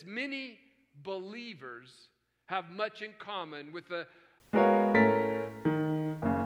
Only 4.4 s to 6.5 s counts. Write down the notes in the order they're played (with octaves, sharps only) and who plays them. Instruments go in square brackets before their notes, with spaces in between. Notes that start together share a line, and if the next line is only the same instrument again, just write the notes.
[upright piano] G#3 B3 F#4 A#4 C#5 F5
A2 A3 C#4 A#4 A6 B6
D#3
F#1 C#3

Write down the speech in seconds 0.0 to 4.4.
Many believers have much in common with the